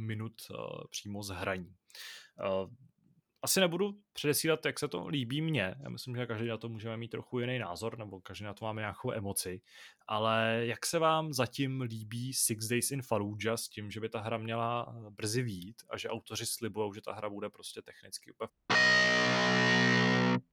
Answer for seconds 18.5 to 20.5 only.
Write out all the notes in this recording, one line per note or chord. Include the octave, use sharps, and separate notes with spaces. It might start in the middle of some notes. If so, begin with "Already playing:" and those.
B1 D#5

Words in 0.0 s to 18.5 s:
minut uh, přímo z hraní. Uh, asi nebudu předesílat, jak se to líbí mně. Já myslím, že každý na to můžeme mít trochu jiný názor, nebo každý na to máme nějakou emoci. Ale jak se vám zatím líbí Six Days in Fallujah s tím, že by ta hra měla brzy vít a že autoři slibují, že ta hra bude prostě technicky úplně